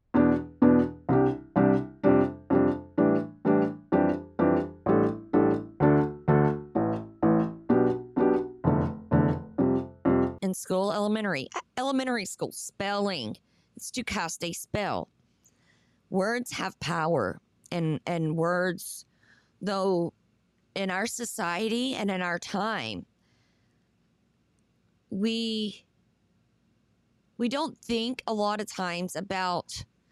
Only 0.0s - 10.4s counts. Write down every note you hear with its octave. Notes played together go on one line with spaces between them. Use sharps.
E2 B2 B3 D4
E2 B2 B3 D4
C2 C3 G3 D4 G4
C2 C3 G3 D4 G4
F2 C3 G3 D4
F2 C3 G3 D4
A2 E3 G3 D4
A2 E3 G3 D4
F2 E3 G3 D4 G4
F2 E3 G3 D4 G4
A1 A2 G3 D4 A4
A1 A2 G3 D4 A4
D2 D3 A3 D4 A4
D2 D3 A3 D4 A4
A1 A2 E3
A1 A2 E3
B1 B2 B3 D4 G4
B1 B2 B3 D4 G4
F1 E2 D3 A3
F1 E2 D3 A3
F2 C3 G3
F2 C3 G3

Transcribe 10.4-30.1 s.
In school, elementary, elementary school, spelling. It's to cast a spell. Words have power and and words though in our society and in our time, we we don't think a lot of times about